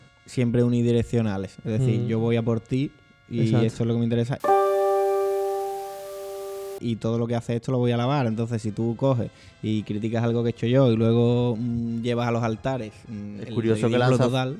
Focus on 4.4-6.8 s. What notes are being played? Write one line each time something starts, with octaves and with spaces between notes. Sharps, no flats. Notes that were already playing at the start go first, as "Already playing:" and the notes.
G4 D5